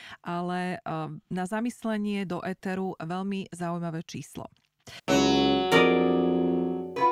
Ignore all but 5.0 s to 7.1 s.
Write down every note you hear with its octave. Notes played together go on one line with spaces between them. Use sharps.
C#2 F#3 E4
F2 D4 G#4 A#4 D5 D#5
F4 F#4 B4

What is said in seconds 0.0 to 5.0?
ale uh, na zamyslenie do éteru veľmi zaujímavé číslo.